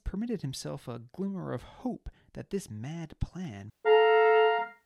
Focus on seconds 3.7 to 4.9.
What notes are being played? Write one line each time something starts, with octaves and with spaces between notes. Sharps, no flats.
A4 F5 A#5 F6